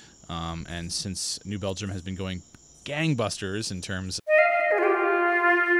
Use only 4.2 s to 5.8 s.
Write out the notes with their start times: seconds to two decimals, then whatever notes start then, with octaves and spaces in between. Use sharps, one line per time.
4.27 D#5
4.38 F5
4.50 F5
4.61 D#5
4.72 G#4
4.78 F4
4.83 G4
4.94 F4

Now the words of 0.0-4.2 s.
Um, and since New Belgium has been going gangbusters in terms